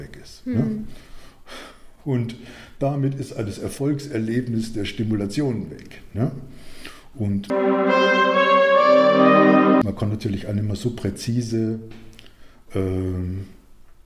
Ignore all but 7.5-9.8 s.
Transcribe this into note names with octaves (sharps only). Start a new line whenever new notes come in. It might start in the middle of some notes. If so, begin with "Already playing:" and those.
Already playing: G3 C4
C5
C#5
D#3 G3 C4 D5
D#5